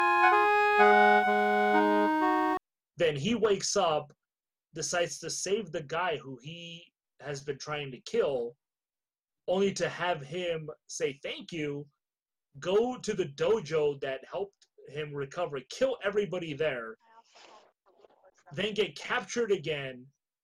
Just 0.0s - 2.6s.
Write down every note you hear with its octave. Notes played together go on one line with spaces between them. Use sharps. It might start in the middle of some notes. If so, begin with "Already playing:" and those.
Already playing: F4 G#5
F#5
G#4 G#5
G#3 F#5
G#3
D#4
F#4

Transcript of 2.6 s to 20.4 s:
Then he wakes up, decides to save the guy who he has been trying to kill, only to have him say thank you, go to the dojo that helped him recover, kill everybody there, then get captured again,